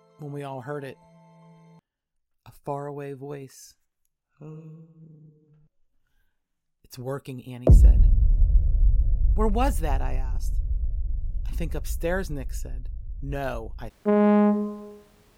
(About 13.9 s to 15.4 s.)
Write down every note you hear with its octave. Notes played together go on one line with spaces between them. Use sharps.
G#3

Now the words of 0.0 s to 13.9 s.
when we all heard it. A faraway voice. It's working, Annie said. Where was that? I asked. I think upstairs, Nick said. No, I